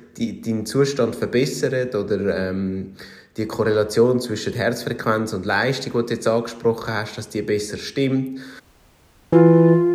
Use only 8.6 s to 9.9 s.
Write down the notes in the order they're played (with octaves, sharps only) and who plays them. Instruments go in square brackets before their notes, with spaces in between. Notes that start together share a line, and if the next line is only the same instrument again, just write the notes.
[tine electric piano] E3 [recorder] F4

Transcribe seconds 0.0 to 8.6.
dein Zustand verbessert oder ähm, die Korrelation zwischen Herzfrequenz und Leistung, die du jetzt angesprochen hast, dass die besser stimmt.